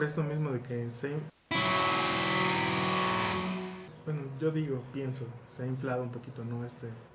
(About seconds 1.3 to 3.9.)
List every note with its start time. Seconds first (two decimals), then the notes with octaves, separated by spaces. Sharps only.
1.52 F#3 E4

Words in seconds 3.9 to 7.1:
bueno, yo digo, pienso, se ha inflado un poquito, ¿no? Este,